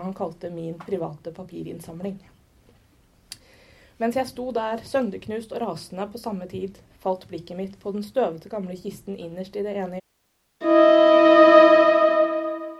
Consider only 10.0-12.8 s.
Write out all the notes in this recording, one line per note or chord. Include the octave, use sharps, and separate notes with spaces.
E4 D#5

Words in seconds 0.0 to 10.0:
han kalte min private papirinnsamling. Mens jeg sto der, sønderknust og rasende på samme tid, falt blikket mitt på den støvete gamle kisten innerst i det ene